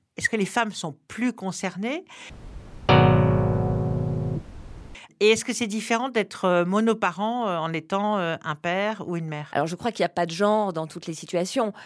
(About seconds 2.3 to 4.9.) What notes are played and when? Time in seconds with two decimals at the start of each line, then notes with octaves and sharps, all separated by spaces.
2.89 G#1 B2 F#3 D5 F#5 A#5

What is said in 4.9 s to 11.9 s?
Et est-ce que c'est différent d'être euh, monoparent euh, en étant euh, un père ou une mère? Alors je crois qu'il n'y a pas de genre dans toutes les situations.